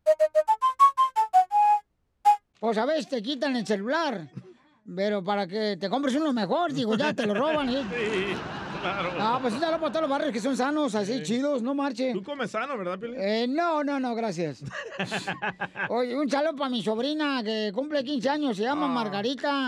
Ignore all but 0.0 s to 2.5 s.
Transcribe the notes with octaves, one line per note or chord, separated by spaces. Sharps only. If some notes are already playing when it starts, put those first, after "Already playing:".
D#5
D#5
D#5
A5
C6
C#6
C6
A5
F#5
G#5
G#5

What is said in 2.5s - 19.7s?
Pues a veces te quitan el celular, pero para que te compres uno mejor, digo, ya te lo roban. ¿eh? Sí, claro. Ah, pues ya lo para todos los barrios que son sanos, así chidos, no marche. Tú comes sano, ¿verdad, Piolín? Eh, no, no, no, gracias. Oye, un saludo para mi sobrina que cumple 15 años, se llama Margarita.